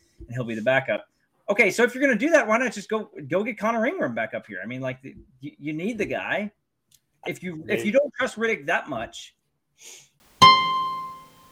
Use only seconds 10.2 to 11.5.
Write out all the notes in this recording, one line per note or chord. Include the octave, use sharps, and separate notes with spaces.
C6